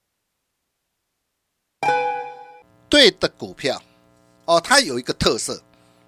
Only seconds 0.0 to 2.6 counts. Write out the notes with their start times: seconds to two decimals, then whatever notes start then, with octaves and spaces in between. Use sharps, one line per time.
1.83 G5
1.85 G#5
1.88 B4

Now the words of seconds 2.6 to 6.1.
对的股票，哦，它有一个特色，